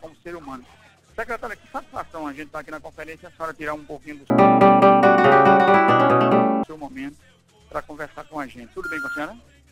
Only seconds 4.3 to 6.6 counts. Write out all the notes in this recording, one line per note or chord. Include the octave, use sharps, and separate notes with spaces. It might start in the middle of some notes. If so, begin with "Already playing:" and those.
Already playing: B2 A3 C#4 E4
G3
G3
G3
G3 F#4
F#4
C#3
G4
G3 F#4
F#4
G3
E4
B2 D4
C#4
B2
A3
G3 A3